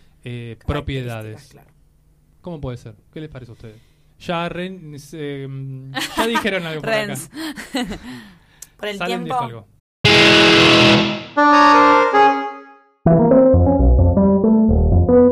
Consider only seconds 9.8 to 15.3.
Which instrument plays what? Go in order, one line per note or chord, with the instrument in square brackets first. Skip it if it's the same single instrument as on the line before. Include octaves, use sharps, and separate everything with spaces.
[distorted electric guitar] E3 G#3
[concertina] D4
[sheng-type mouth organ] C#5 A#5 D#6
A#4 C5
[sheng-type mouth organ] C#4 [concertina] G#4
[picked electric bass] E3
A#3
C4
F2
C#4
B1
F2
G3
A3
D#1
F2
B3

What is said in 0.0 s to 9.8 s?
eh, propiedades. Claro. ¿Cómo puede ser? ¿Qué les parece a ustedes? Ya, Ren- eh, ya dijeron algo por acá. Por el Salen dijo tiempo, algo.